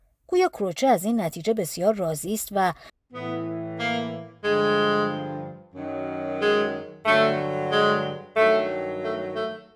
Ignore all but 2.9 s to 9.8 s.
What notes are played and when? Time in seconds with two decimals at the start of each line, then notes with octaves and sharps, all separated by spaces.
3.12 A2 E3 B3
3.78 A#3
4.43 G2 D3 F3 G#3
5.74 F#2 D#3 F#3
6.39 G#3
7.05 G2 D3 F#3 A3
7.70 G#3
8.35 G2 D#3 F#3 A3
9.01 A3
9.34 A3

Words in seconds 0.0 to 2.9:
گویا کروچه از این نتیجه بسیار راضی است و